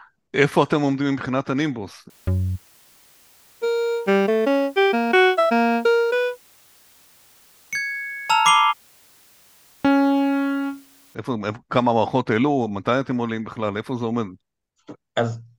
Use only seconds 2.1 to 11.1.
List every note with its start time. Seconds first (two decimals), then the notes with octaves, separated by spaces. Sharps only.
2.27 F#2
3.63 A#4
4.07 G3
4.28 A3
4.47 C#4
4.77 G4
4.93 A#3
5.13 F#4
5.38 E5
5.51 A#3
5.86 A#4
6.12 B4
7.73 G#6 C#7
8.30 A5 A#5 E6 F6 F7
8.45 B5 D6 C7 D#7 G7
9.84 C#4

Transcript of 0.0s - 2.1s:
איפה אתם עומדים מבחינת הנימבוס?